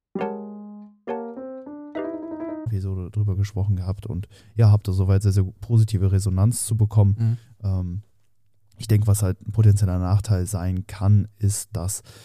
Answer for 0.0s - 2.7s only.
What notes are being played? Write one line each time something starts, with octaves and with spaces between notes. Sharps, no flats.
G3
G#3 G4 A#4 C#5 F#5 A5
A#3 G4 A#4 C#5 F#5 A5
C4
D4
D#4 G4 B4 E5
E4
D#4
E4
D#4
E4
D#4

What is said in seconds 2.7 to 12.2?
Episode drüber gesprochen gehabt und ja, habt da soweit sehr, sehr positive Resonanz zu bekommen. Mhm. Ähm, ich denke, was halt ein potenzieller Nachteil sein kann, ist, dass